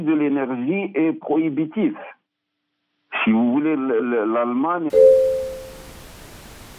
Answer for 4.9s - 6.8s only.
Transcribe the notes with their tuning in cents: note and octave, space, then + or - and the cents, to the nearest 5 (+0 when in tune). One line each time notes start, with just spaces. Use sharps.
A4 +10 C5 +5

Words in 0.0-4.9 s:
de l'énergie est prohibitif. Si vous voulez, l'Allemagne